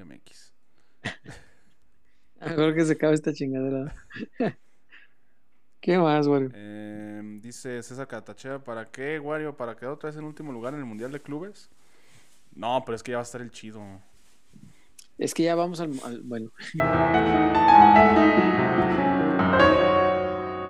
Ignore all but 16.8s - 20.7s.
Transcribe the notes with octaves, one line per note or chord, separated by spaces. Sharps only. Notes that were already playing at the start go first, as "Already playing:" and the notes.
Already playing: E2 C3 D#3 E5
E2
A3 F#5
D#4
E3 A5
G#5
G#2
F#5
A3 E5
D#4
F#3
C3
F#3
C#4
D#3
F#2
C5
D#4 C#5
F#4